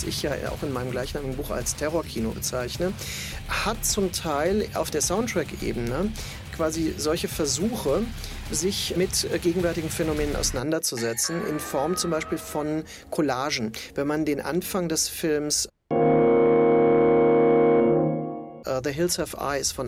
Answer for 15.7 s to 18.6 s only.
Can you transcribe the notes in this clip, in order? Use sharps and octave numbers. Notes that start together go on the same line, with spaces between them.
D#3 A#3 C4 F4 C#5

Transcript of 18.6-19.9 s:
uh, The Hills Have Eyes von